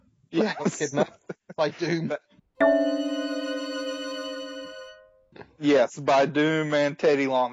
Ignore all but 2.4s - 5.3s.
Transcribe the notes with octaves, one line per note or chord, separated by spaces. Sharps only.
C#4 D4 C5 D#5 E5 F#6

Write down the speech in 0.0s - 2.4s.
Yes. Kidnapped by Doom.